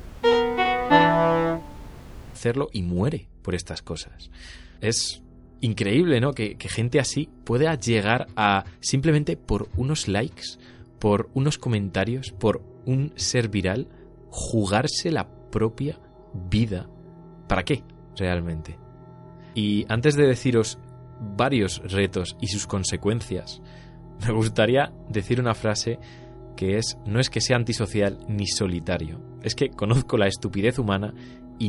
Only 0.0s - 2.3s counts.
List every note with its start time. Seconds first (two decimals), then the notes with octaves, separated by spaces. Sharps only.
0.24 B3 A#4
0.58 F#4
0.91 E3 D4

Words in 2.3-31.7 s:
hacerlo y muere por estas cosas. Es increíble, ¿no? Que, que gente así pueda llegar a simplemente por unos likes, por unos comentarios, por un ser viral, jugarse la propia vida. ¿Para qué? Realmente. Y antes de deciros varios retos y sus consecuencias, me gustaría decir una frase que es no es que sea antisocial ni solitario, es que conozco la estupidez humana y